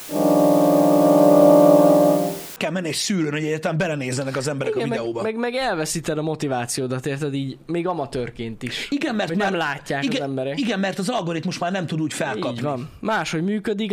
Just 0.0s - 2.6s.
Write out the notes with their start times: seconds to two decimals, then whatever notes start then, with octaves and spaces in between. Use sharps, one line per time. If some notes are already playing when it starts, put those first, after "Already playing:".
0.12 D#3 F3 G3 C#4 D4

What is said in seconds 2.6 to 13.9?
kell menni egy szűrőn, hogy egyáltalán belenézzenek az emberek Igen, a meg, videóba. meg, meg elveszíted a motivációdat, érted így, még amatőrként is. igen, mert már, nem látják igen, az emberek. Igen, mert az algoritmus már nem tud úgy felkapni. Így van. Máshogy működik,